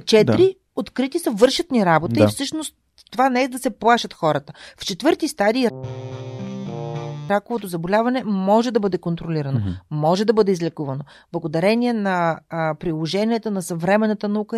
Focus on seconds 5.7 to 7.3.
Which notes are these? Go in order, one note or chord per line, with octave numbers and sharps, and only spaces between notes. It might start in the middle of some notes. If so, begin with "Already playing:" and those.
Already playing: C3
A#2
A#2
G3
A#2 D3
D3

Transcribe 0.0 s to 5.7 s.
четири, да. открити са, вършат ни работа да. и всъщност това не е да се плашат хората. В четвърти стадии